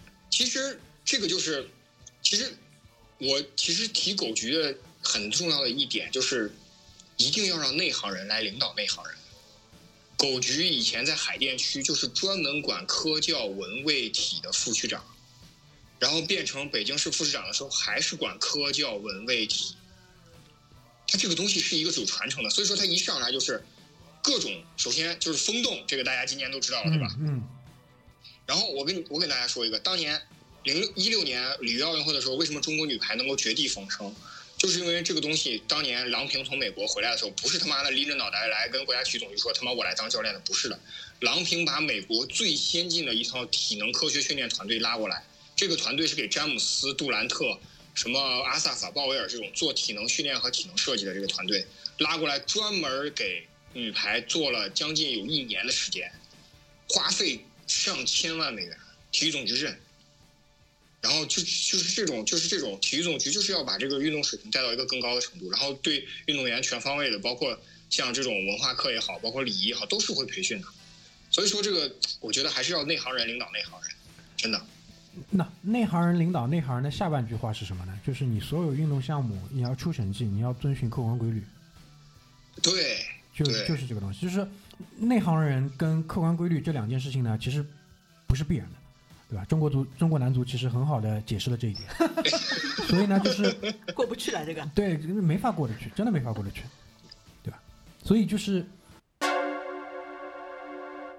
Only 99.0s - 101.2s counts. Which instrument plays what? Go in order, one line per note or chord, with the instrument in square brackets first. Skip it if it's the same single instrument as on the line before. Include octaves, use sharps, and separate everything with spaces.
[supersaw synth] D4 F#4 C5 C#5 F5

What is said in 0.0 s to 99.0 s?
其实这个就是其实我其实提狗局的。很重要的一点就是，一定要让内行人来领导内行人。狗局以前在海淀区就是专门管科教文卫体的副区长，然后变成北京市副市长的时候还是管科教文卫体。他这个东西是一个有传承的，所以说他一上来就是各种，首先就是风洞，这个大家今年都知道了，对吧？嗯。然后我跟你我跟大家说一个，当年零一六年里约奥运会的时候，为什么中国女排能够绝地逢生？就是因为这个东西，当年郎平从美国回来的时候，不是他妈的拎着脑袋来跟国家体育总局说他妈我来当教练的，不是的。郎平把美国最先进的一套体能科学训练团队拉过来，这个团队是给詹姆斯、杜兰特、什么阿萨法、鲍威尔这种做体能训练和体能设计的这个团队拉过来，专门给女排做了将近有一年的时间，花费上千万美元，体育总局认。然后就就是这种就是这种体育总局就是要把这个运动水平带到一个更高的程度，然后对运动员全方位的，包括像这种文化课也好，包括礼仪也好，都是会培训的。所以说这个我觉得还是要内行人领导内行人，真的。那内行人领导内行人的下半句话是什么呢？就是你所有运动项目你要出成绩，你要遵循客观规律。对，就就是这个东西，就是内行人跟客观规律这两件事情呢，其实不是必然的。对吧？中国足中国男足其实很好的解释了这一点，所以呢，就是过不去了这个。对，没法过得去，真的没法过得去，对吧？所以就是，